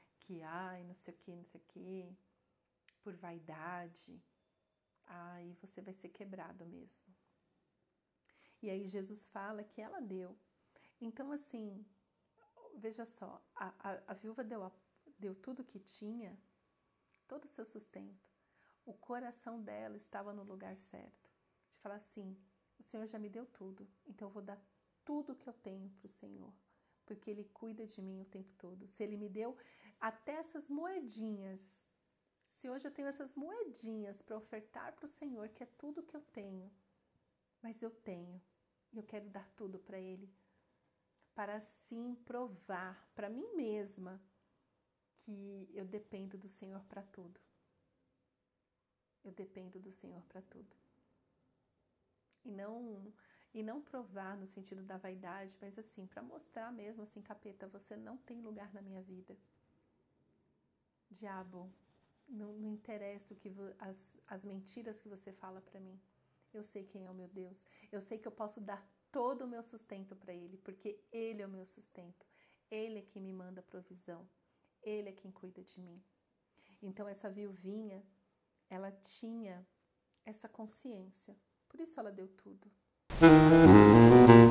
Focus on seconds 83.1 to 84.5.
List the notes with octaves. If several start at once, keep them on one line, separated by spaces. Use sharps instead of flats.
E3
D#3
E3
F#2
G#2
A#2
B2
A#2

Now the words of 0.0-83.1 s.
que, ai, não sei o que, não sei o que, por vaidade, aí você vai ser quebrado mesmo. E aí Jesus fala que ela deu. Então, assim, veja só, a, a, a viúva deu, a, deu tudo que tinha, todo o seu sustento. O coração dela estava no lugar certo. De falar assim: o Senhor já me deu tudo, então eu vou dar tudo que eu tenho para o Senhor, porque Ele cuida de mim o tempo todo. Se Ele me deu até essas moedinhas se hoje eu tenho essas moedinhas para ofertar para o Senhor, que é tudo que eu tenho, mas eu tenho e eu quero dar tudo para Ele, para assim provar para mim mesma que eu dependo do Senhor para tudo. Eu dependo do Senhor para tudo. E não e não provar no sentido da vaidade, mas assim, para mostrar mesmo assim, capeta, você não tem lugar na minha vida. Diabo, não, não interessa o que as, as mentiras que você fala para mim. Eu sei quem é o meu Deus. Eu sei que eu posso dar todo o meu sustento para Ele, porque Ele é o meu sustento. Ele é quem me manda provisão. Ele é quem cuida de mim. Então, essa viuvinha, ela tinha essa consciência. Por isso ela deu tudo.